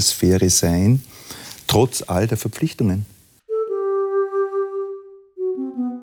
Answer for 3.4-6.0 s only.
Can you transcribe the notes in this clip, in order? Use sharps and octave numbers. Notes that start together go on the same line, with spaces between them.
A4
G4
F#4
C4
B3